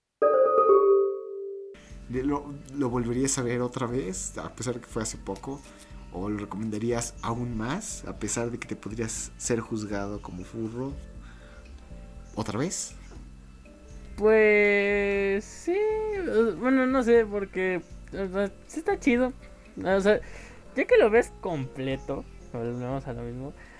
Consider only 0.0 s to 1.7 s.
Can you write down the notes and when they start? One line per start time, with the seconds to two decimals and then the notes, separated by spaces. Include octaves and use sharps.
0.22 A4 D5
0.34 C5
0.46 A4
0.58 A4
0.69 G4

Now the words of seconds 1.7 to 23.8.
de lo, ¿Lo volverías a ver otra vez, a pesar de que fue hace poco? ¿O lo recomendarías aún más, a pesar de que te podrías ser juzgado como furro? ¿Otra vez? Pues sí, bueno, no sé, porque sí está chido. O sea, ya que lo ves completo, volvemos a lo mismo,